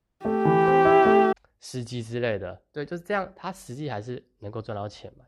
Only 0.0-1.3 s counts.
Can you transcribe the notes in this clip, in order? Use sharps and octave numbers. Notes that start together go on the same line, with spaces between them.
A3 G4
E3
C4
E4
A3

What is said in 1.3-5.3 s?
司机之类的，对，就是这样。他实际还是能够赚到钱嘛？